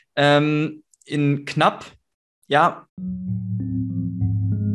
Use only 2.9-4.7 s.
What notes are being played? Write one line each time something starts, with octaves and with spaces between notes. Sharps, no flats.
F#3
A2
C4
F3
G#2
G#3